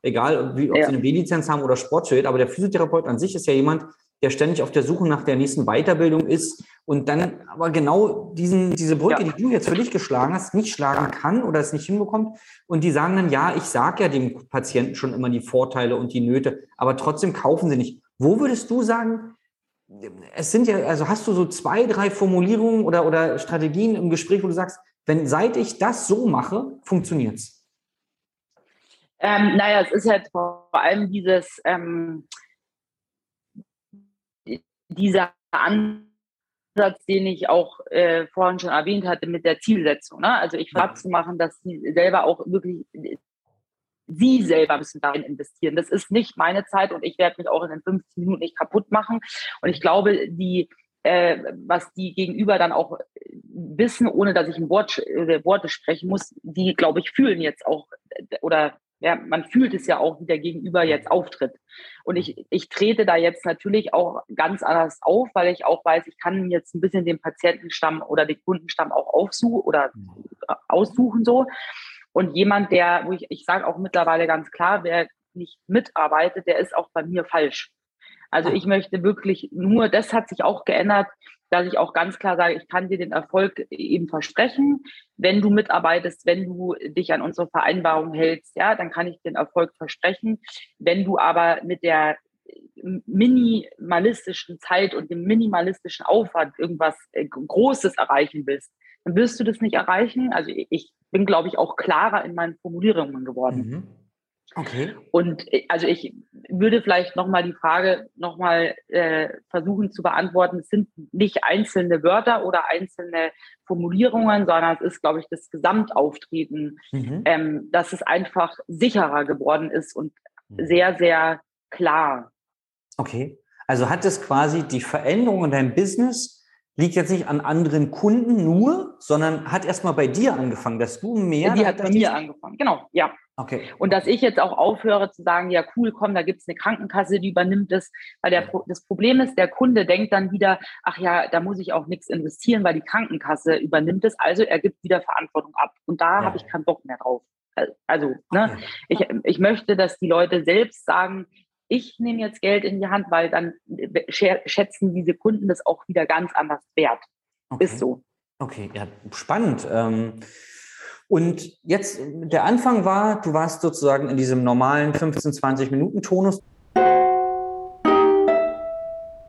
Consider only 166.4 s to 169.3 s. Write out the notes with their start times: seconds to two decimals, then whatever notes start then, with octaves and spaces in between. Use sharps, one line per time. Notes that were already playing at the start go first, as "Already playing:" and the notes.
166.76 F#4 C5
167.85 D#4 G4
168.28 E5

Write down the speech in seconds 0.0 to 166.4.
egal wie, ob ja. sie eine B-Lizenz haben oder Sportschild. Aber der Physiotherapeut an sich ist ja jemand, der ständig auf der Suche nach der nächsten Weiterbildung ist und dann aber genau diesen, diese Brücke, ja. die du jetzt für dich geschlagen hast, nicht schlagen kann oder es nicht hinbekommt. Und die sagen dann, ja, ich sage ja dem Patienten schon immer die Vorteile und die Nöte, aber trotzdem kaufen sie nicht. Wo würdest du sagen, es sind ja, also hast du so zwei, drei Formulierungen oder, oder Strategien im Gespräch, wo du sagst, wenn seit ich das so mache, funktioniert's? Ähm, naja, es ist halt vor allem dieses, ähm, dieser Ansatz, den ich auch äh, vorhin schon erwähnt hatte mit der Zielsetzung. Ne? Also ich war zu machen, dass sie selber auch wirklich Sie selber müssen darin investieren. Das ist nicht meine Zeit und ich werde mich auch in den 15 Minuten nicht kaputt machen. Und ich glaube, die, äh, was die Gegenüber dann auch wissen, ohne dass ich ein Wort, äh, Worte sprechen muss, die, glaube ich, fühlen jetzt auch oder ja, man fühlt es ja auch, wie der Gegenüber jetzt auftritt. Und ich, ich trete da jetzt natürlich auch ganz anders auf, weil ich auch weiß, ich kann jetzt ein bisschen den Patientenstamm oder den Kundenstamm auch aufsuchen oder aussuchen so. Und jemand, der, wo ich, ich sage auch mittlerweile ganz klar, wer nicht mitarbeitet, der ist auch bei mir falsch. Also ich möchte wirklich nur, das hat sich auch geändert, dass ich auch ganz klar sage, ich kann dir den Erfolg eben versprechen. Wenn du mitarbeitest, wenn du dich an unsere Vereinbarung hältst, ja, dann kann ich den Erfolg versprechen. Wenn du aber mit der minimalistischen Zeit und dem minimalistischen Aufwand irgendwas äh, Großes erreichen willst, dann wirst du das nicht erreichen. Also ich bin, glaube ich, auch klarer in meinen Formulierungen geworden. Mhm. Okay. Und äh, also ich würde vielleicht nochmal die Frage nochmal äh, versuchen zu beantworten. Es sind nicht einzelne Wörter oder einzelne Formulierungen, sondern es ist, glaube ich, das Gesamtauftreten, mhm. ähm, dass es einfach sicherer geworden ist und mhm. sehr, sehr klar. Okay. Also hat es quasi die Veränderung in deinem Business liegt jetzt nicht an anderen Kunden nur, sondern hat erstmal bei dir angefangen, dass du mehr. Die hat bei mir angefangen, genau, ja. Okay. Und dass ich jetzt auch aufhöre zu sagen, ja cool, komm, da gibt's eine Krankenkasse, die übernimmt es. Weil der, das Problem ist, der Kunde denkt dann wieder, ach ja, da muss ich auch nichts investieren, weil die Krankenkasse übernimmt es. Also er gibt wieder Verantwortung ab. Und da ja. habe ich keinen Bock mehr drauf. Also, ne, ich, ich möchte, dass die Leute selbst sagen, ich nehme jetzt Geld in die Hand, weil dann schätzen diese Kunden das auch wieder ganz anders wert. Okay. Ist so. Okay, ja, spannend. Ähm, und jetzt, der Anfang war, du warst sozusagen in diesem normalen 15, 20 Minuten Tonus